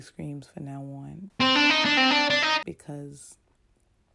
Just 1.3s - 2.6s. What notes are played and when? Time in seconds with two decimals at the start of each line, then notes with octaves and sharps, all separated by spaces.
1.40 C4
1.55 D4
1.70 D#4
1.85 D4
1.97 C4
2.11 D4
2.30 D4
2.43 D#4